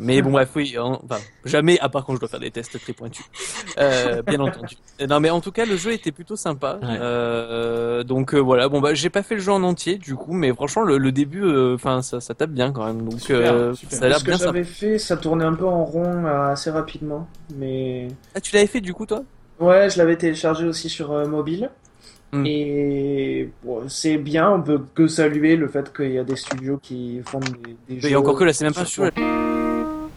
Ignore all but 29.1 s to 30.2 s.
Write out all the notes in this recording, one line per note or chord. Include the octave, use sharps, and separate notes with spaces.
A#3 D#4 F4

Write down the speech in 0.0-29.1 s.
Mais bon, bref, oui, hein, enfin, jamais, à part quand je dois faire des tests très pointus, euh, bien entendu. Non, mais en tout cas, le jeu était plutôt sympa. Ouais. Euh, donc euh, voilà, bon bah, j'ai pas fait le jeu en entier, du coup, mais franchement, le, le début, euh, enfin, ça, ça tape bien quand même, donc Super, euh, super. ça a l'air Ce que bien j'avais fait, ça tournait un peu en rond assez rapidement. Mais Ah, tu l'avais fait du coup, toi? Ouais, je l'avais téléchargé aussi sur euh, mobile. Hmm. Et bon, c'est bien, on peut que saluer le fait qu'il y a des studios qui font des, des jeux. Et encore que là, c'est même pas sûr.